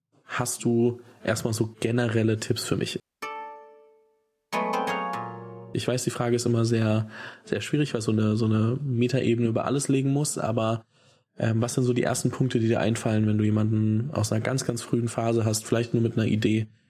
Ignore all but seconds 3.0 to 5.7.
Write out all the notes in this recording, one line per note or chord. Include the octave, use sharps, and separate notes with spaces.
A4 D5
F#3 G#3 A3 B3
B3 C4 C5
F#3 G#4 C#5 F5
A#2